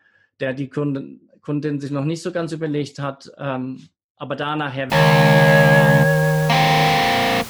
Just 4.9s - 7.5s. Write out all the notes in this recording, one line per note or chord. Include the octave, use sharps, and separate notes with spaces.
C#2 D#3 C#5
A#3 C4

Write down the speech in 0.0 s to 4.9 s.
der die Kundin, Kundin sich noch nicht so ganz überlegt hat, ähm, aber da nachher